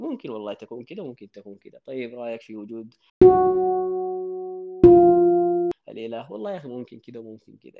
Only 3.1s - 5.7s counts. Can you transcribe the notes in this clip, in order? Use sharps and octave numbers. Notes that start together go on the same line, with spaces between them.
F#4
F4